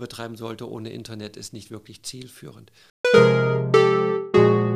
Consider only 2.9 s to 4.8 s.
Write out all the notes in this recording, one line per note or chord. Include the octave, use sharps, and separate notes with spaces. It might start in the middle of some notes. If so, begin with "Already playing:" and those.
B4
C3 F3 G#3 G#4 A#4
G4 A4
A#2 F3 G#3 F#4 G#4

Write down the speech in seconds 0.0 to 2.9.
betreiben sollte, ohne Internet ist nicht wirklich zielführend.